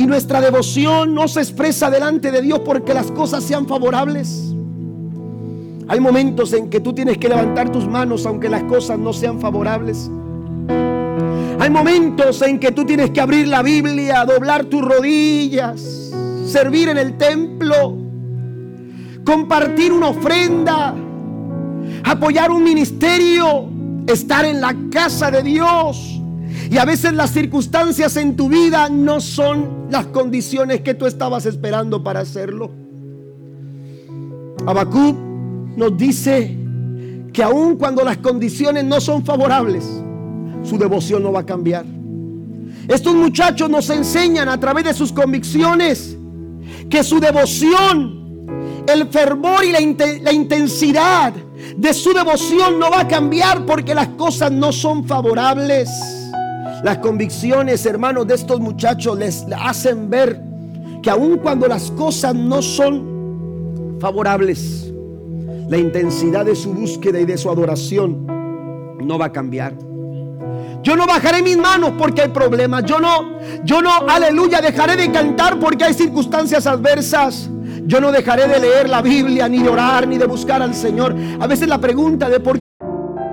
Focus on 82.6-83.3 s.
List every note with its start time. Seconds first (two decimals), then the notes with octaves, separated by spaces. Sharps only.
82.80 D2 D3 F3 D5 F5
83.17 E5 G5